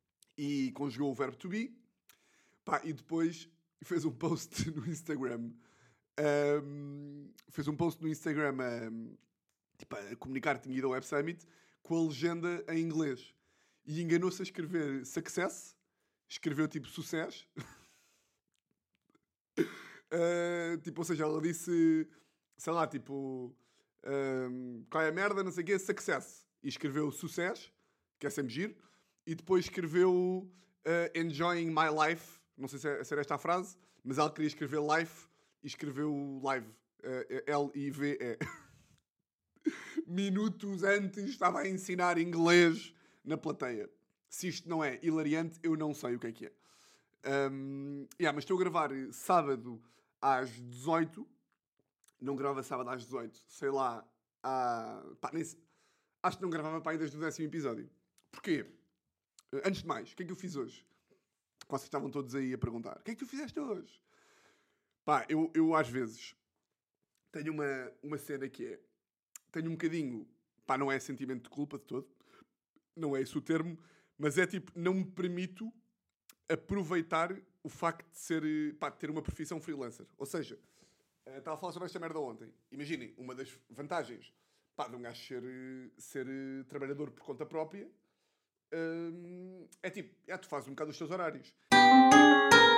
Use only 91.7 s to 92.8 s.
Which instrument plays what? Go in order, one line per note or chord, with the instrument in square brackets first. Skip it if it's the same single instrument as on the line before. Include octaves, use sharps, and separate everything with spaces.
[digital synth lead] B3 [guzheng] G4
[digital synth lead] C4
[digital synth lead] D4 [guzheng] G#4
[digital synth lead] C#4
[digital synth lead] B3 [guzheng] A#4